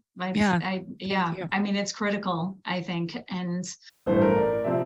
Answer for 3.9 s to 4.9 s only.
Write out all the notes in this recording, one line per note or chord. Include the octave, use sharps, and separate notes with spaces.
A1 G2 E3 A3 C5
A#4
D5
C3 F3 C4 E5